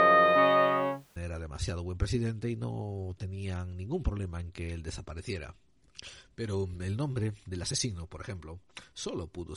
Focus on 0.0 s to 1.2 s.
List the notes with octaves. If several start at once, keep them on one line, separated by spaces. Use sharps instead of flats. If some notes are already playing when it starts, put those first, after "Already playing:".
Already playing: F#2 C#3 F3 D#5
C#3 F#3 C#4